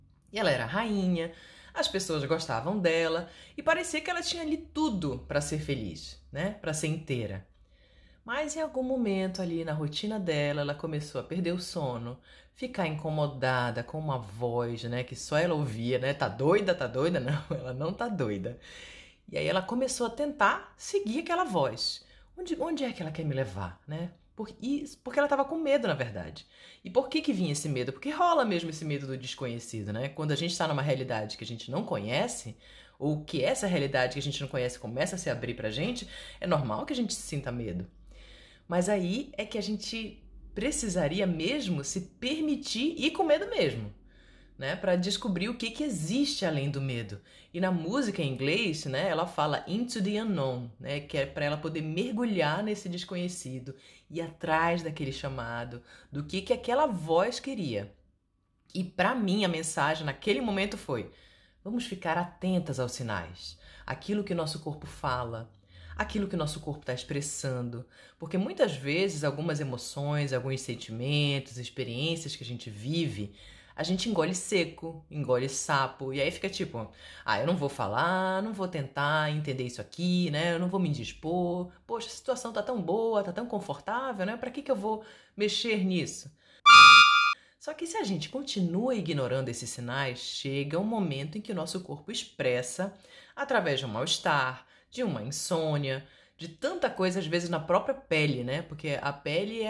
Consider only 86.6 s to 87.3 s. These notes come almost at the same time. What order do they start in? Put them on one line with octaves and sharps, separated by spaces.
D6 F6 D#6